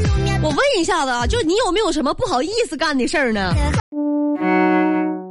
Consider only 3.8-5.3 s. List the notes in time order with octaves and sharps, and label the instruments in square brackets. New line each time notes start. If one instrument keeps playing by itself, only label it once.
[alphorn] D4
[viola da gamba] F#3 [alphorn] D#4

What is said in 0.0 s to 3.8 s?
我问一下子啊，就你有没有什么不好意思干的事儿呢？